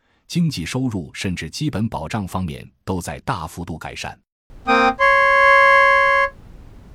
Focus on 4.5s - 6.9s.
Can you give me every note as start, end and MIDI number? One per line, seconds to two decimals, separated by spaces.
4.68 4.88 58
4.68 4.88 60
4.68 4.88 79
4.68 4.88 87
5.00 6.24 73
5.00 6.24 84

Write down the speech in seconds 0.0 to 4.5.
经济收入甚至基本保障方面都在大幅度改善。